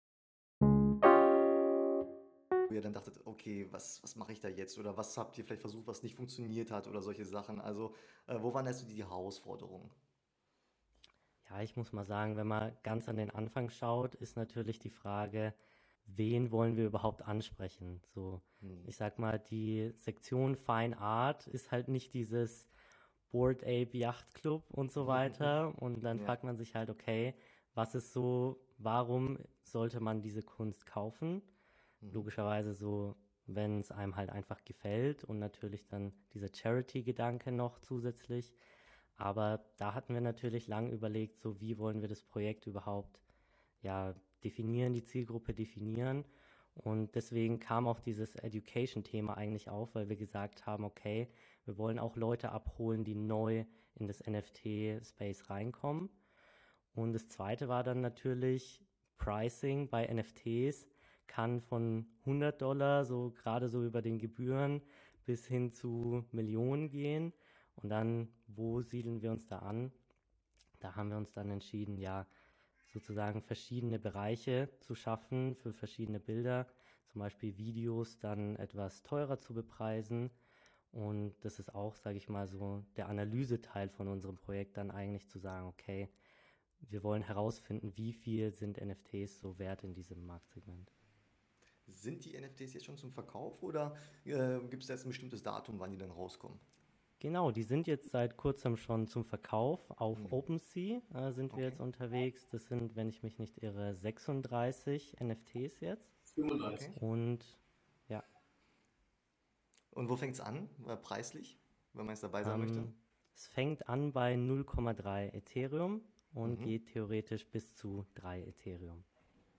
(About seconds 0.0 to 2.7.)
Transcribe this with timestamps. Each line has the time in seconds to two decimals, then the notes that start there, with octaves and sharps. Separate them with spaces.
0.61 C#2 G#3
1.03 C#4 F4 G4 C#5 D#5
2.52 F#4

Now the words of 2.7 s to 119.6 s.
ihr dann dachtet, okay, was, was mache ich da jetzt? Oder was habt ihr vielleicht versucht, was nicht funktioniert hat oder solche Sachen? Also, äh, wo waren jetzt so die Herausforderungen? Ja, ich muss mal sagen, wenn man ganz an den Anfang schaut, ist natürlich die Frage, wen wollen wir überhaupt ansprechen? So, hm. ich sag mal, die Sektion Fine Art ist halt nicht dieses Board Ape Yacht Club und so weiter. Und dann ja. fragt man sich halt, okay, was ist so, warum sollte man diese Kunst kaufen? Hm. Logischerweise so, wenn es einem halt einfach gefällt und natürlich dann dieser Charity-Gedanke noch zusätzlich. Aber da hatten wir natürlich lang überlegt, so wie wollen wir das Projekt überhaupt ja definieren, die Zielgruppe definieren. Und deswegen kam auch dieses Education-Thema eigentlich auf, weil wir gesagt haben, okay, wir wollen auch Leute abholen, die neu in das NFT-Space reinkommen. Und das zweite war dann natürlich Pricing bei NFTs kann von 100 Dollar, so gerade so über den Gebühren, bis hin zu Millionen gehen. Und dann, wo siedeln wir uns da an? Da haben wir uns dann entschieden, ja, sozusagen verschiedene Bereiche zu schaffen für verschiedene Bilder, zum Beispiel Videos dann etwas teurer zu bepreisen. Und das ist auch, sage ich mal, so der Analyseteil von unserem Projekt dann eigentlich zu sagen, okay, wir wollen herausfinden, wie viel sind NFTs so wert in diesem Marktsegment. Sind die NFTs jetzt schon zum Verkauf oder äh, gibt es jetzt ein bestimmtes Datum, wann die dann rauskommen? Genau, die sind jetzt seit kurzem schon zum Verkauf. Auf mhm. OpenSea äh, sind wir jetzt unterwegs. Das sind, wenn ich mich nicht irre, 36 NFTs jetzt. 35. Und ja. Und wo fängt es an, äh, preislich, wenn man es dabei sein ähm, möchte? Es fängt an bei 0,3 Ethereum und mhm. geht theoretisch bis zu 3 Ethereum.